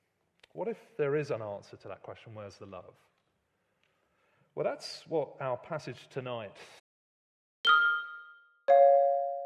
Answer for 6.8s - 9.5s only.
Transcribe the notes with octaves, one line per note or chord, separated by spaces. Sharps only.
D#6 F6 G7
C#5 F5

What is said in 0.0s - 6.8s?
What if there is an answer to that question where's the love? Well, that's what our passage tonight